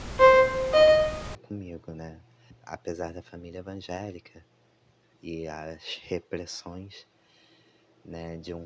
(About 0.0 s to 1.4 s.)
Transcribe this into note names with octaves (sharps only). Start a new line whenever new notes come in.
C5
D#5